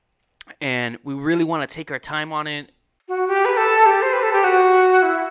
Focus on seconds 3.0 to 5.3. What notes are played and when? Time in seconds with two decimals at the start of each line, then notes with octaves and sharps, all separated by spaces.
3.08 F#4
3.27 G4
3.45 B4
3.57 A4
3.86 G4
4.02 C5
4.13 B4
4.23 A4
4.33 G4
4.44 F#4
5.02 E4